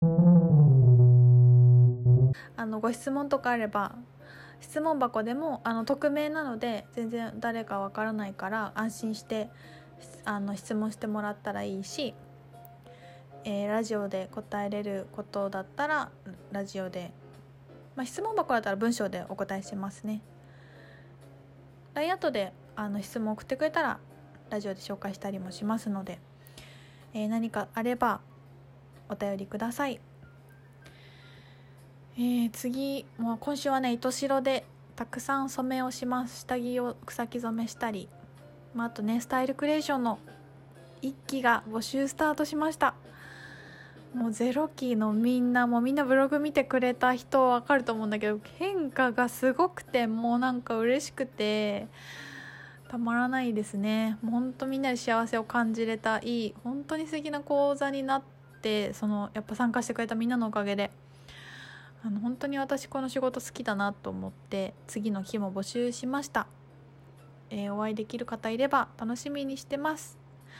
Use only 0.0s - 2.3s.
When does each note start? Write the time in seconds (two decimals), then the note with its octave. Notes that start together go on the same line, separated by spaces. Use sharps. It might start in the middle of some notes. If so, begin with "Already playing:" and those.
0.02 E3
0.18 F3
0.35 E3
0.50 D3
0.66 C3
0.82 B2
0.99 B2
2.05 B2
2.17 C3